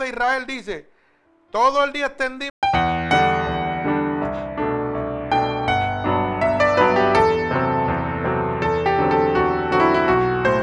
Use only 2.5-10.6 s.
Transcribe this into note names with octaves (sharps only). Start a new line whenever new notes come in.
G5
E2 F#5
D3 G3 D4 F#5
E2
D3 G3 D4
C2
B2 A3 D4
C2
B2 A3 D4 G5
G1 F#5
G2 F#3 B3 D4
G1 E5
D5
G2 F#3 B3 D4 B4
G4
E2 A4
C3 F#3 C4
E2
C3 F#3 C4
E2 A4
G4
D3 F#3 C4
A4
E2 F#4
D3 F#3 C4 F#4
E4
E4
B1 F#4
A2 C5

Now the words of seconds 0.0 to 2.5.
de Israel dice, todo el día extendí